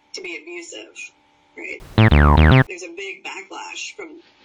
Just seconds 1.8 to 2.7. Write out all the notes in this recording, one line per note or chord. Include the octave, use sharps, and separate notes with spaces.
A2
D2
D#2
C3